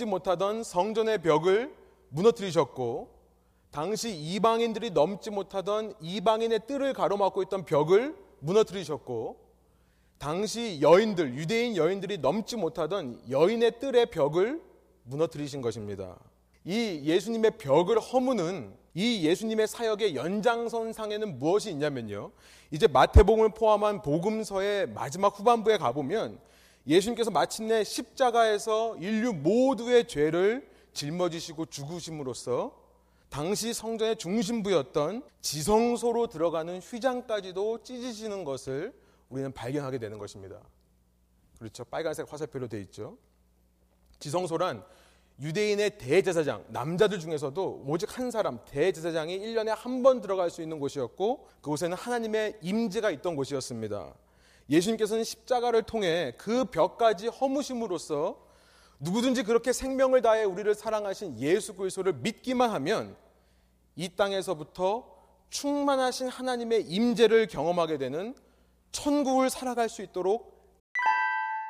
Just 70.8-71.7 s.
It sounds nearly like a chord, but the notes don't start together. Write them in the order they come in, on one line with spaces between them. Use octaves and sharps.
B6 B5 G6 A5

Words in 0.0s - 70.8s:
못하던 성전의 벽을 무너뜨리셨고 당시 이방인들이 넘지 못하던 이방인의 뜰을 가로막고 있던 벽을 무너뜨리셨고 당시 여인들 유대인 여인들이 넘지 못하던 여인의 뜰의 벽을 무너뜨리신 것입니다. 이 예수님의 벽을 허무는 이 예수님의 사역의 연장선상에는 무엇이 있냐면요. 이제 마태복음을 포함한 복음서의 마지막 후반부에 가보면 예수님께서 마침내 십자가에서 인류 모두의 죄를 짊어지시고 죽으심으로써 당시 성전의 중심부였던 지성소로 들어가는 휘장까지도 찢으시는 것을 우리는 발견하게 되는 것입니다. 그렇죠. 빨간색 화살표로 되어 있죠. 지성소란 유대인의 대제사장, 남자들 중에서도 오직 한 사람, 대제사장이 1년에 한번 들어갈 수 있는 곳이었고, 그곳에는 하나님의 임재가 있던 곳이었습니다. 예수님께서는 십자가를 통해 그 벽까지 허무심으로써 누구든지 그렇게 생명을 다해 우리를 사랑하신 예수 그리스도를 믿기만 하면 이 땅에서부터 충만하신 하나님의 임재를 경험하게 되는 천국을 살아갈 수 있도록